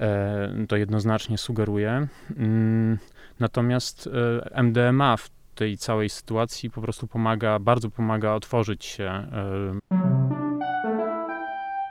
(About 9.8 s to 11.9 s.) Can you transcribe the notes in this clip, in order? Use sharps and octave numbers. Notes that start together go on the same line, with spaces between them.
F#3
C3
D4
F#5
A3
E4
G5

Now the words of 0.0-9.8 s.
to jednoznacznie sugeruje. Mm, natomiast e, MDMA w tej całej sytuacji po prostu pomaga, bardzo pomaga otworzyć się e,